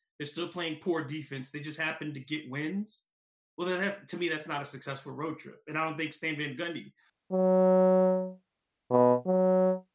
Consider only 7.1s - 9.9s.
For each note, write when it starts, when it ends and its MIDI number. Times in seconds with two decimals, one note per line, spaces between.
7.33 8.32 54
8.91 9.14 47
9.26 9.73 54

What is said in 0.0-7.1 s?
They're still playing poor defense. They just happen to get wins. Well, then to me, that's not a successful road trip. And I don't think Stan Van Gundy